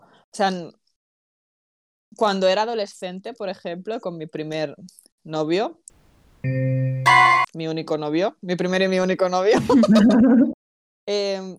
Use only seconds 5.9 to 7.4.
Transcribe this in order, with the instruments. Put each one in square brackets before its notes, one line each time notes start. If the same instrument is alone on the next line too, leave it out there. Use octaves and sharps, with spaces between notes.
[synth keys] C3
[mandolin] F4 B5 [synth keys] F#5 C#6 C7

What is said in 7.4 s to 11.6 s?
mi único novio, mi primer y mi único novio, em,